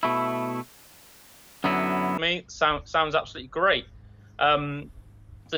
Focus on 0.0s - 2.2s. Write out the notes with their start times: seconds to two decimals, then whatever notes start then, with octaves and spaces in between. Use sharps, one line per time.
0.03 B2 A3 E4
1.64 F#2 D3 F#3 B3 E4